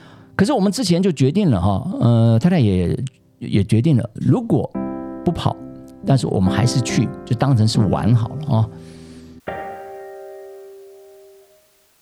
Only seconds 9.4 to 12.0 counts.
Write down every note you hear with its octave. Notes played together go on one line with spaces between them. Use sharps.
G4 C#5 D#5 F5 G5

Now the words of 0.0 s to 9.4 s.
可是我们之前就决定了哈，呃，太太也也决定了，如果不跑，但是我们还是去，就当成是玩好了啊。